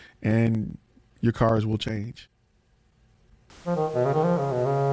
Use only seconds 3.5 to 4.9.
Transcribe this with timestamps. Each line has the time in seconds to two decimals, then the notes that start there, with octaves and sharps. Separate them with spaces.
3.66 F3
3.76 D#3
3.95 B2
4.05 C#3
4.14 D#3
4.23 F3
4.37 C#3
4.52 B2
4.65 C#3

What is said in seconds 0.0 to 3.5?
and your cars will change.